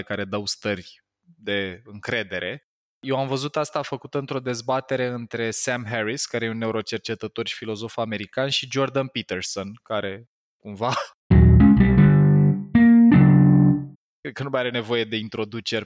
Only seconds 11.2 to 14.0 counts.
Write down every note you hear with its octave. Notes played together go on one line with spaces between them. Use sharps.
A#1 D#2 F#3
G#3 C#4
B1 G3
D3 G3
A#3
C#3 F#3 D4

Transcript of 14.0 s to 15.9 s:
cred că nu mai are nevoie de introduceri